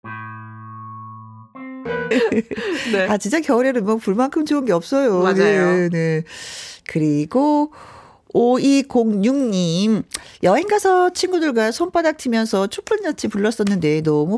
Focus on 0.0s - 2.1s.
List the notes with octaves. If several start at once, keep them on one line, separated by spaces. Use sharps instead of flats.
A2
C4
E2 A#3 B4